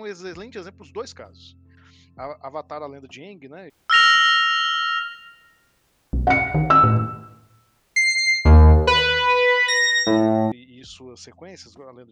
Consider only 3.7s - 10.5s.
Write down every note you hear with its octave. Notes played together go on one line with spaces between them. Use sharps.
E6 F6 A#6 F7
B1
F#5 C#7
D#3
E6
A2
C7
D#2
B4
A#6
A2